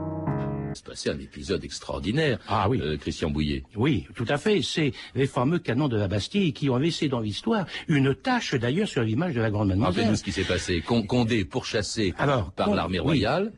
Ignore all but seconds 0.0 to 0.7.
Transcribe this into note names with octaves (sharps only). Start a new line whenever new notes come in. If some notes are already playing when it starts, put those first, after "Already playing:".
Already playing: F#2 D#3 E3
C#2